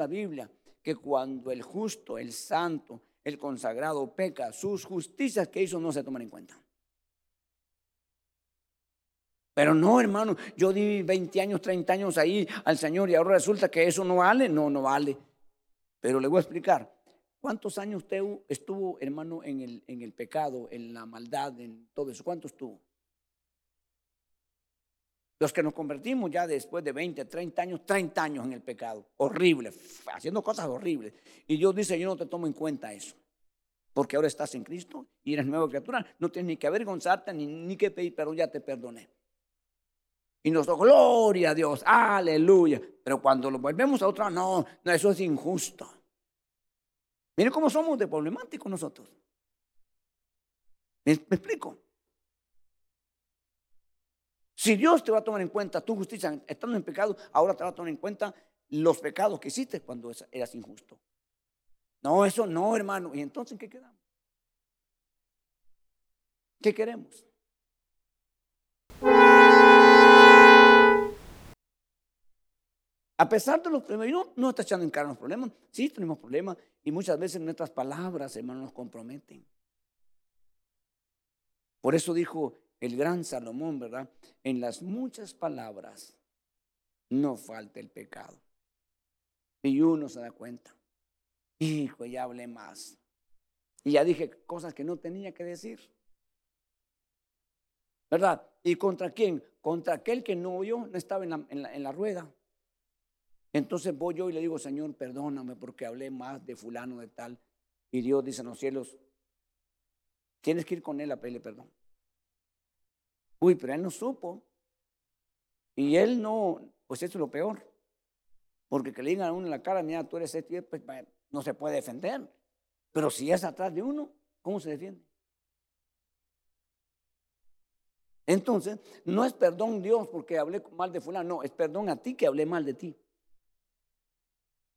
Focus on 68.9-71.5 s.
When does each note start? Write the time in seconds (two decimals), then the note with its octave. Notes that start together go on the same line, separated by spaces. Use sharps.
69.05 A#3 C4 G#4 A4 B4